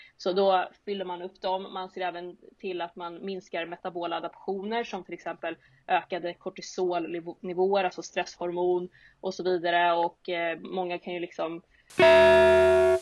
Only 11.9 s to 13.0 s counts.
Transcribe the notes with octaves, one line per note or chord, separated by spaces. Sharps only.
F#4 E5